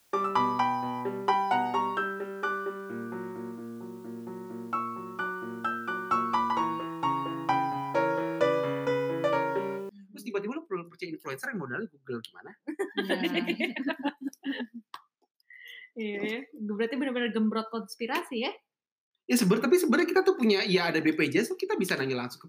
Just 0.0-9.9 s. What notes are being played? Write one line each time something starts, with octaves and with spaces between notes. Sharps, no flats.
G3 D6
E6
B2 B5 D6
B2 G5 B5
B2
G3
G3 G5 B5
B2 F#5 A#5
G3 A#5 C#6
G3 E6 G6
G3
G3 D6 F#6
G3
A#2
F#3
A#2
A#2
F#3
A#2
F#3
A#2
A#2 C#6 E6
F#3
F#3 D6 F#6
A#2
A#2 E6 G6
F#3 D6 F#6
A#2 C#6 E6
A#2 B5 D6
B5
E3 A#5 C#6
E3
C#3 A#5 C#6
E3
C#3 G5 B5
C#3
E3 A#4 C#5
E3
C#3 B4 D5
C#3
C#3 B4
E3
D5
C#3 A#4 C#5
G3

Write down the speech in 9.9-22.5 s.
terus tiba-tiba lu perlu percaya influencer yang modalnya Google gimana Iya. Iya, ya. berarti benar-benar gembrot konspirasi ya? Ya sebenarnya tapi sebenarnya kita tuh punya ya ada BPJS kita bisa nanya langsung ke